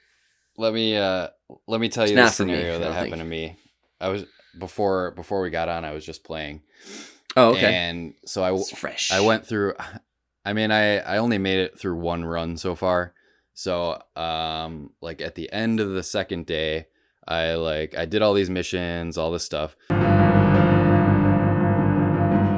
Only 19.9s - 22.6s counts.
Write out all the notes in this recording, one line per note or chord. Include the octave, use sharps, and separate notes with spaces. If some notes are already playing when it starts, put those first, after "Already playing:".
Already playing: G#1 D3 F3
G2
G#1
D3
F3
G2
G#1
D3
F3
G2
G#1
D3
F3
G2
G#2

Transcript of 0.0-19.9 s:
Let me uh let me tell It's you the for me, scenario that happened think. to me. I was before before we got on. I was just playing, Oh, okay. and so I it's fresh. I went through. I mean, I I only made it through one run so far. So um, like at the end of the second day, I like I did all these missions, all this stuff.